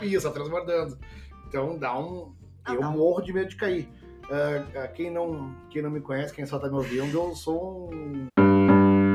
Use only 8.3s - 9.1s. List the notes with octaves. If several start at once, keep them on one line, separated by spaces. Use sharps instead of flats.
G2
G2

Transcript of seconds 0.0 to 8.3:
isso, transbordando. Então dá um. Ah, eu tá. morro de medo de cair. Ah, quem, não, quem não me conhece, quem só tá me ouvindo, eu sou um